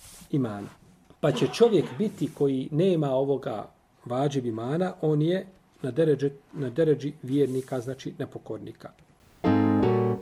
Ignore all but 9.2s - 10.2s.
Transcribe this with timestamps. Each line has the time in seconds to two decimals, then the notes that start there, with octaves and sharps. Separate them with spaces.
9.44 G#2 G#3 C4 D#4 A4 F5
9.82 A#2 G3 C#4 F#4 A4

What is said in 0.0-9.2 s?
imana. Pa će čovjek biti koji nema ovoga vađib imana, on je na deređe, na deređi vjernika, znači nepokornika.